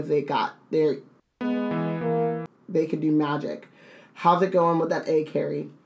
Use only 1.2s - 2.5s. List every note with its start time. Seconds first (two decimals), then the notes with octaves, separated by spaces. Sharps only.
1.41 G#3 B3
1.71 E3
2.01 E3 A#3